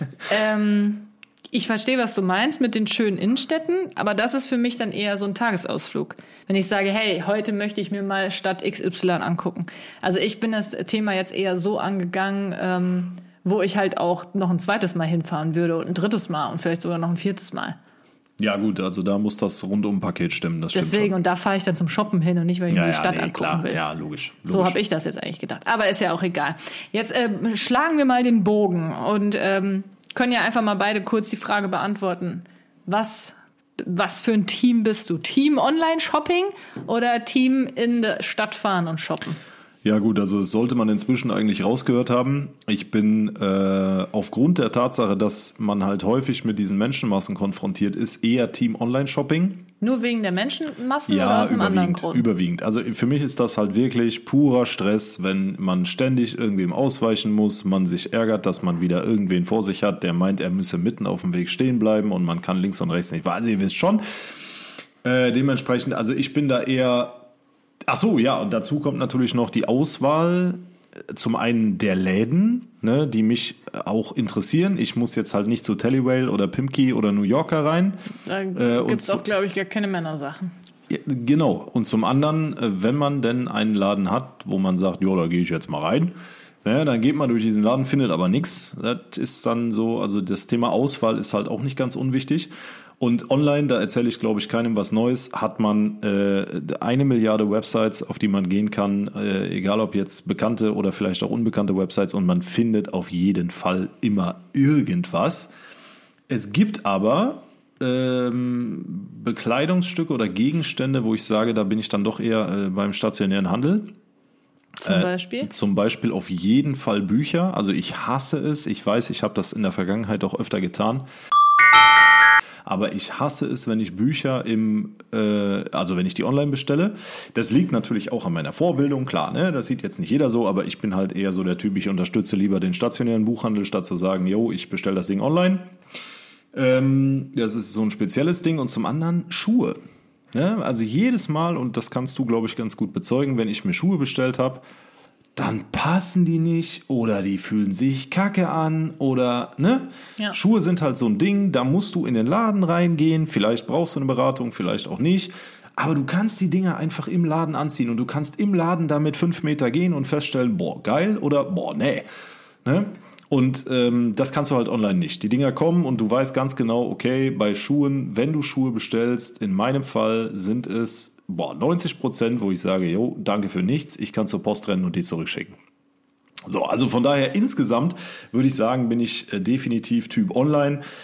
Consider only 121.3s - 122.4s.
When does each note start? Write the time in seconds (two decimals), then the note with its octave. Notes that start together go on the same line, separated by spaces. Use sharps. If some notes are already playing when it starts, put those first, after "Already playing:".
121.32 D6
121.59 F#6 A#6 C7 C#7
121.73 A5 E6 D7 G7
121.96 F6 A#6 B6
122.19 F6 F#6 G#6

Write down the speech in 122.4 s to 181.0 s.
Aber ich hasse es, wenn ich Bücher im, äh, also wenn ich die online bestelle. Das liegt natürlich auch an meiner Vorbildung, klar, ne? Das sieht jetzt nicht jeder so, aber ich bin halt eher so der Typ, ich unterstütze lieber den stationären Buchhandel, statt zu sagen, yo, ich bestelle das Ding online. Ähm, das ist so ein spezielles Ding. Und zum anderen Schuhe. Ja, also jedes Mal, und das kannst du, glaube ich, ganz gut bezeugen, wenn ich mir Schuhe bestellt habe, dann passen die nicht oder die fühlen sich kacke an oder ne? Ja. Schuhe sind halt so ein Ding, da musst du in den Laden reingehen, vielleicht brauchst du eine Beratung, vielleicht auch nicht. Aber du kannst die Dinger einfach im Laden anziehen und du kannst im Laden damit fünf Meter gehen und feststellen, boah, geil oder boah, nee. Ne? Und ähm, das kannst du halt online nicht. Die Dinger kommen und du weißt ganz genau, okay, bei Schuhen, wenn du Schuhe bestellst, in meinem Fall sind es boah, 90 Prozent, wo ich sage, jo, danke für nichts, ich kann zur Post rennen und die zurückschicken. So, also von daher insgesamt würde ich sagen, bin ich äh, definitiv Typ Online,